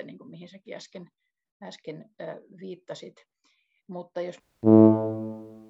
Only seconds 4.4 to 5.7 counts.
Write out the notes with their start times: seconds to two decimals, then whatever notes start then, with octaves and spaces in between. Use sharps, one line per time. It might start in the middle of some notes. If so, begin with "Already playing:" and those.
4.64 A2